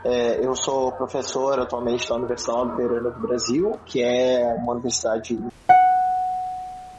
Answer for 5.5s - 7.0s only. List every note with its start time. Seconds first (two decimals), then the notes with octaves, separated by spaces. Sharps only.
5.69 F#5